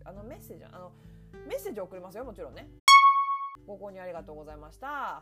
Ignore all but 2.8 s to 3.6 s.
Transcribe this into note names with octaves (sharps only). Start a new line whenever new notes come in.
C#6